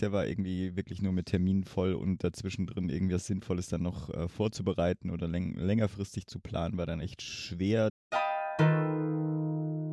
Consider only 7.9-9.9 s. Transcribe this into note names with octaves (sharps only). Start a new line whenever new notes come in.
D#5 F5 G5 A5 B5 D#6
D#3 F4 A4 B4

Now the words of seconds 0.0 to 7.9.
Der war irgendwie wirklich nur mit Terminen voll und dazwischen drin irgendwas Sinnvolles dann noch äh, vorzubereiten oder läng längerfristig zu planen, war dann echt schwer.